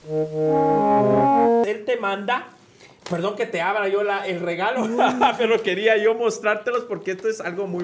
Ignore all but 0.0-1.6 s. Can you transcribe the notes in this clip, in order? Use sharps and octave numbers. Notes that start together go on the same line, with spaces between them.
D#3
D#3
C#4
G#3
C3
C#4
A#3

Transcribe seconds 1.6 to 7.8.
él te manda Perdón que te abra yo la, el regalo, pero quería yo mostrártelos porque esto es algo muy